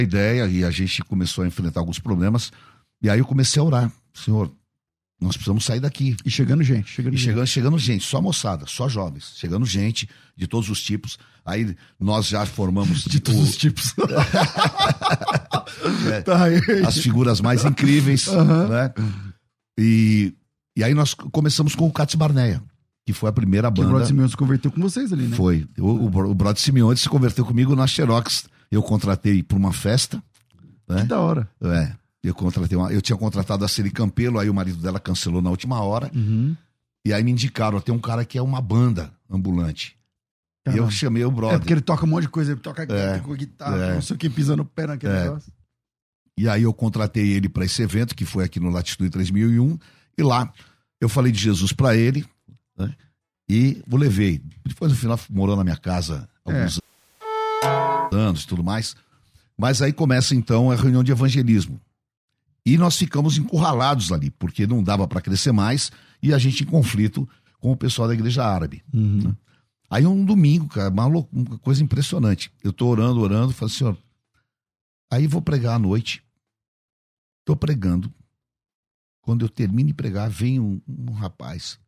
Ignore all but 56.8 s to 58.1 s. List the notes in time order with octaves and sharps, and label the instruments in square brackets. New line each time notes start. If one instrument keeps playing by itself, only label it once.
[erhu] A4
[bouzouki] C#3 E3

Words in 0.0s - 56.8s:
ideia e a gente começou a enfrentar alguns problemas. E aí eu comecei a orar. Senhor, nós precisamos sair daqui. E chegando gente, chegando E gente. chegando, chegando gente, só moçada, só jovens. Chegando gente de todos os tipos. Aí nós já formamos De todos o- os tipos. É. Tá aí. as figuras mais incríveis, Aham. né? E, e aí nós começamos com o Cats Barneia, que foi a primeira Que o banda. Brother Simeão se converteu com vocês ali, né? Foi. O, o, o Brother Simeone se converteu comigo na Xerox. Eu contratei para uma festa, né? Que da hora. É. Eu contratei uma, eu tinha contratado a Celi Campelo, aí o marido dela cancelou na última hora. Uhum. E aí me indicaram, tem um cara que é uma banda ambulante. E eu Caramba. chamei o É brother. porque ele toca um monte de coisa, ele toca É, com guitarra, é. não sei o que, pisa no pé naquele É. negócio. E aí eu contratei ele para esse evento, que foi aqui no Latitude 3001, e lá eu falei de Jesus para ele, né? E o levei. Depois no final morou na minha casa É. alguns